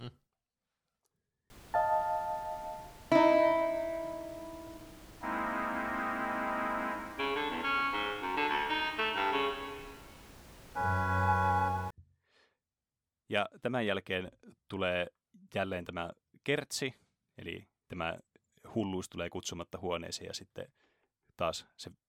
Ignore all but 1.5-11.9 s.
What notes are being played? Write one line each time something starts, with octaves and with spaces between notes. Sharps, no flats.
D#5 F5 A5
D#4 E4
G#3 A#3 C4 D#4 E4
C#3
D3
E2
C#4
G#2
F#2
D3
D2
D#4
A3
G2
C#3
F#2 C#4 B4 G#5